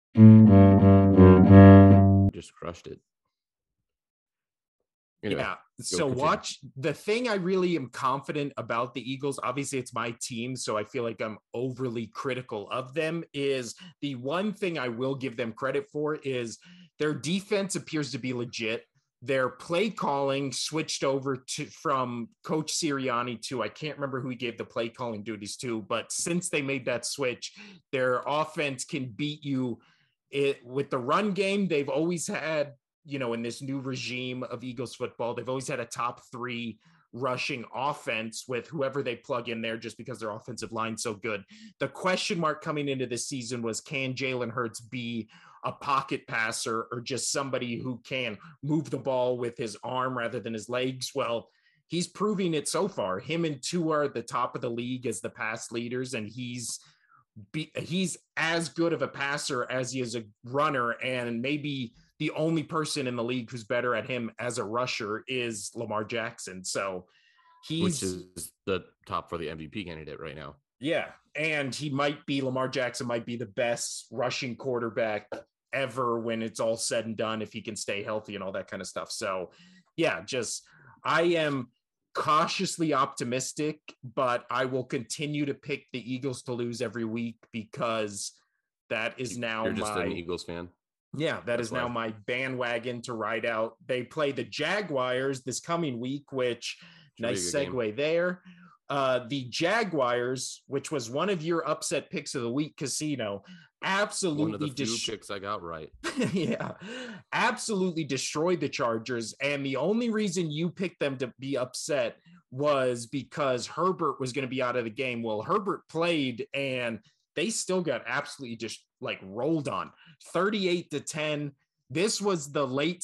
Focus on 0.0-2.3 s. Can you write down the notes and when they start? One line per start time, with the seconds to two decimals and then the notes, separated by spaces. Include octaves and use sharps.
0.16 A2
0.49 G2
0.82 G2
1.14 F#2
1.47 G2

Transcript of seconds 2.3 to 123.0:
just crushed it. Anyway, yeah. So continue. watch the thing I really am confident about the Eagles. Obviously, it's my team, so I feel like I'm overly critical of them. Is the one thing I will give them credit for is their defense appears to be legit. Their play calling switched over to from Coach Sirianni to I can't remember who he gave the play calling duties to, but since they made that switch, their offense can beat you it with the run game. They've always had you know, in this new regime of Eagles football, they've always had a top three rushing offense with whoever they plug in there just because their offensive line's so good. The question mark coming into this season was can Jalen Hurts be a pocket passer or just somebody who can move the ball with his arm rather than his legs? Well, he's proving it so far. Him and Tua are at the top of the league as the pass leaders, and he's be, he's as good of a passer as he is a runner, and maybe the only person in the league who's better at him as a rusher is Lamar Jackson. So he's which is the top for the MVP candidate right now. Yeah, and he might be Lamar Jackson might be the best rushing quarterback ever when it's all said and done if he can stay healthy and all that kind of stuff. So, yeah, just I am cautiously optimistic, but I will continue to pick the Eagles to lose every week because that is now You're just my an Eagles fan. Yeah, that That's is now my bandwagon to ride out. They play the Jaguars this coming week, which Should nice segue game. there. Uh, the Jaguars, which was one of your upset picks of the week, Casino, absolutely one of the few picks I got right. yeah, absolutely destroyed the Chargers, and the only reason you picked them to be upset was because Herbert was going to be out of the game. Well, Herbert played, and they still got absolutely just like rolled on 38 to 10. This was the late